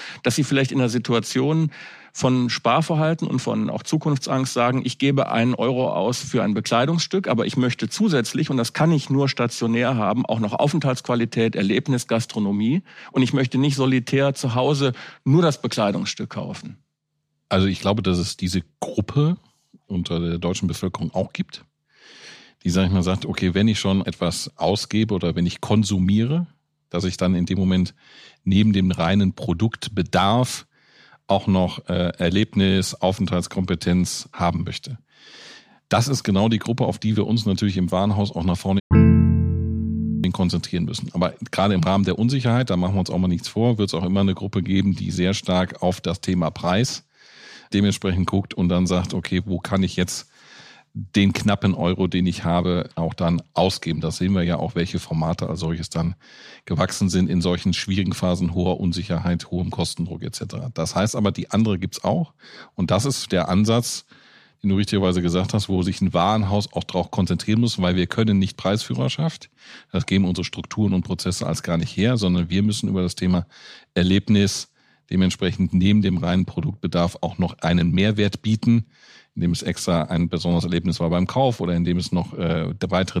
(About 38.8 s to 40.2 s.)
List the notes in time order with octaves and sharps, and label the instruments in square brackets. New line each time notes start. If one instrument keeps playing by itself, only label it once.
[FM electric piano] F2 C3 E3 A3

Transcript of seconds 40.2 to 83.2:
hin konzentrieren müssen. Aber gerade im Rahmen der Unsicherheit, da machen wir uns auch mal nichts vor, wird es auch immer eine Gruppe geben, die sehr stark auf das Thema Preis dementsprechend guckt und dann sagt, okay, wo kann ich jetzt den knappen Euro, den ich habe, auch dann ausgeben. Das sehen wir ja auch, welche Formate als solches dann gewachsen sind in solchen schwierigen Phasen hoher Unsicherheit, hohem Kostendruck etc. Das heißt aber, die andere gibt's auch. Und das ist der Ansatz, den du richtigerweise gesagt hast, wo sich ein Warenhaus auch darauf konzentrieren muss, weil wir können nicht Preisführerschaft. Das geben unsere Strukturen und Prozesse als gar nicht her, sondern wir müssen über das Thema Erlebnis dementsprechend neben dem reinen Produktbedarf auch noch einen Mehrwert bieten, indem es extra ein besonderes Erlebnis war beim Kauf oder indem es noch äh, weitere